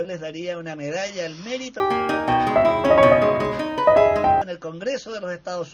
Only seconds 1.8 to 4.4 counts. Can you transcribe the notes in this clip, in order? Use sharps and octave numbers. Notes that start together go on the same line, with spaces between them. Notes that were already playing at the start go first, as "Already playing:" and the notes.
Already playing: G4 G#5
A#3
D#4
B2 G5
G#3
E5
E4
C#4 C#5
D#5
C#5
B2
D#5
G#3
G#3
D#4
B4
D#5
G#4 E5
G#3
G5